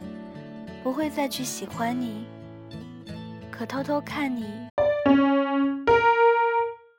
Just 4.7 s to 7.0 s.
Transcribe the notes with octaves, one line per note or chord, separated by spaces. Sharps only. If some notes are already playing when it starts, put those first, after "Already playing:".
D5
C#4
A#4